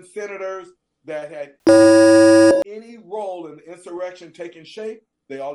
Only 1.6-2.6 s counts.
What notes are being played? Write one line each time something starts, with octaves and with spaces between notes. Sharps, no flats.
E4 C#5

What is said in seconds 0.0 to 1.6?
senators that had